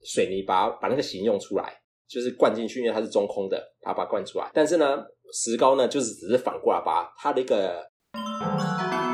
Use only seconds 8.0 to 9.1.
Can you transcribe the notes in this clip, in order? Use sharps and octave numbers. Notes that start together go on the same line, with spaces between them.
A3 C6 G7
E6
D#3 E3 F#3 G3
C#6 E6 F#6 G#6
F#4 E5 F#5 A#5
B3 E4 B5 E6 C#7 G7